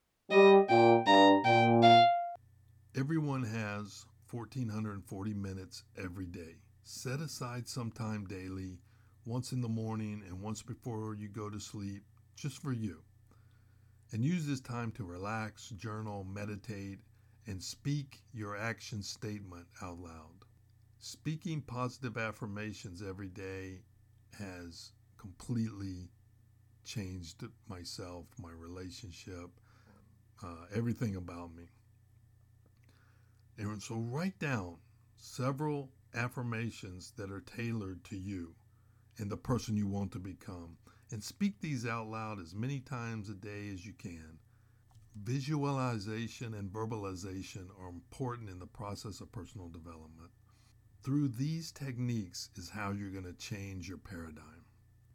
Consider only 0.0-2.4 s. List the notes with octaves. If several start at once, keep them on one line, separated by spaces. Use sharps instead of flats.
G3 D#5
A#2 G5
G2 A#5
A#2 G5
F5